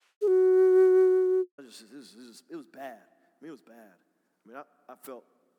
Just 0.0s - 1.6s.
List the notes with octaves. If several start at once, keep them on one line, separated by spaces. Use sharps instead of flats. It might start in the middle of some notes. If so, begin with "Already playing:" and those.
G#4
F#4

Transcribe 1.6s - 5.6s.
It was just, it was, it was, it was bad. I mean, it was bad. I mean, I, I felt